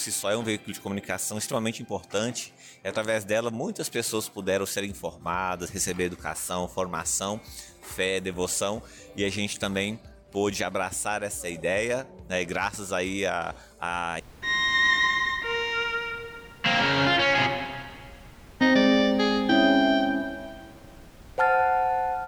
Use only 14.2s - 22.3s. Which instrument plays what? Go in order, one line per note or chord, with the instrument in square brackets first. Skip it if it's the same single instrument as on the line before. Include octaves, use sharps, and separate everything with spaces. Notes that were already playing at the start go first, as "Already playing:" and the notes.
[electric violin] C6 A#6
A#4
[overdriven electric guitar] A#3 C4
C#3 A#4
F4
C#4
C3 G#4
[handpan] C4 [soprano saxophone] D#4
[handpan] G#3 [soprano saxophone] D5
[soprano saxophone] G#4
[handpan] C#4 E4 [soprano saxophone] G5
[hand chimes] C5 F#5 A5 F6 A6